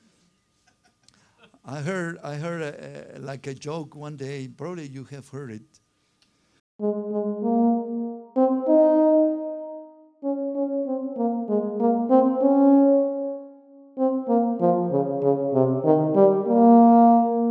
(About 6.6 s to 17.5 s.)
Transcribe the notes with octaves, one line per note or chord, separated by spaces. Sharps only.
G#3
G#3
A#3
C4
D#4
C#4
C#4
C4
A#3
G#3
A#3
C4
C#4
C4
A#3
F3
C#3
C#3
C3
D#3
G3
A#3